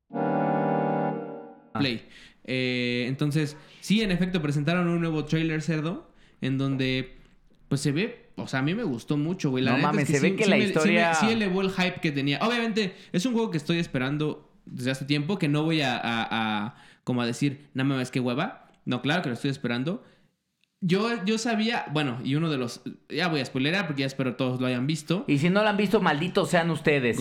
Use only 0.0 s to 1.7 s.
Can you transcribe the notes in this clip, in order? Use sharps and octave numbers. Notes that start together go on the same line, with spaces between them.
D#3 G3 A#3 B3 C#4 D4